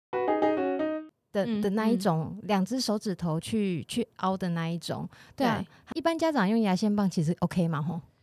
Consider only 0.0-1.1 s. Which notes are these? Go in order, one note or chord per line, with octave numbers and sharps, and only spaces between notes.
F#4 B4
D#4 G#4
D#4 G#4
C#4 F#4
D#4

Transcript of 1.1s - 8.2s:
的嗯的那一嗯种，两只手指头去去凹的那一种。对啊，一般家长用牙线棒其实 OK 嘛，吼。